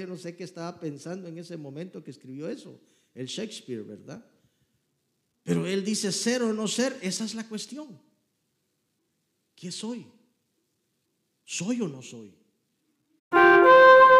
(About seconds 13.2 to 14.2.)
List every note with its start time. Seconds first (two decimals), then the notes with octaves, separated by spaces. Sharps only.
13.33 F4 G4
13.65 C5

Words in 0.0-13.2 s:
Yo no sé qué estaba pensando en ese momento que escribió eso, el Shakespeare, ¿verdad? Pero él dice ser o no ser, esa es la cuestión. ¿Qué soy? ¿Soy o no soy?